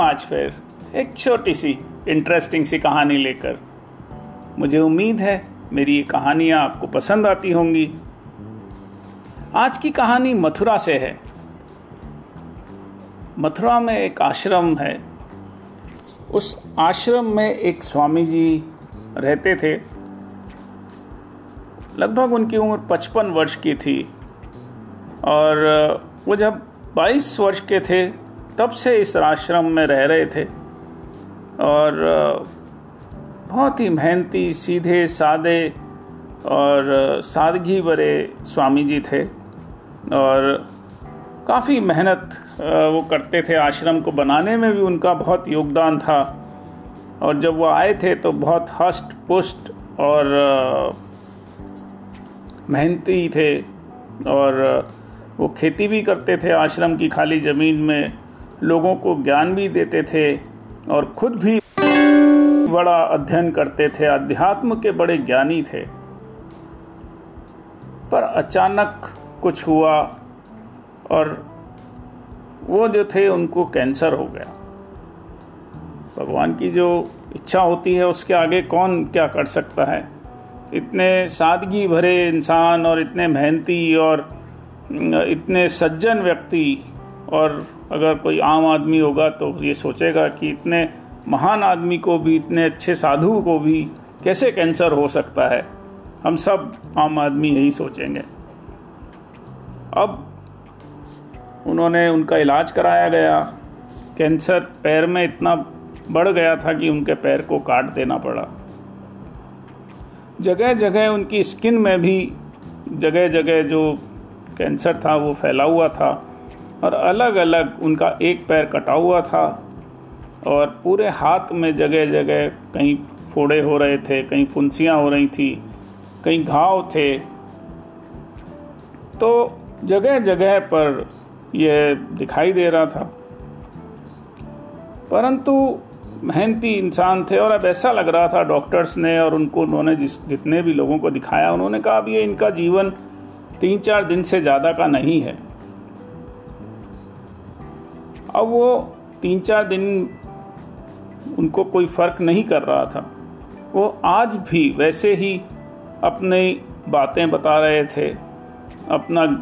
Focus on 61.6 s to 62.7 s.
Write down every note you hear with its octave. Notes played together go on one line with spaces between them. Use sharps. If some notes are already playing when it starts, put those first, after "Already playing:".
D4 F#4 G4 C5 C#5